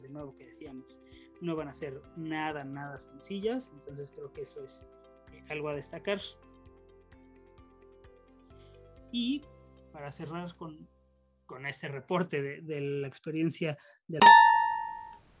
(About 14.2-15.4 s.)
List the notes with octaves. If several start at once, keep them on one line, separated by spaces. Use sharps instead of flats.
A5 A#5